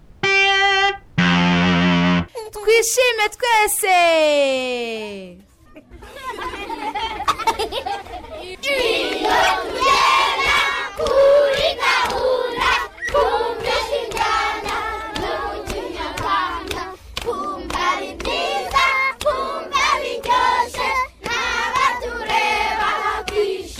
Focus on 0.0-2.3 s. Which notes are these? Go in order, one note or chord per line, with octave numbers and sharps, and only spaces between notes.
G4
F2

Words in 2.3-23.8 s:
twishime twese. Kuri gahunda kumvise